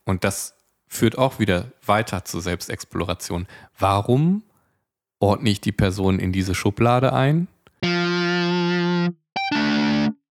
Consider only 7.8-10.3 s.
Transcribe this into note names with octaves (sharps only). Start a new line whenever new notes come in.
F3
G5
A3 D4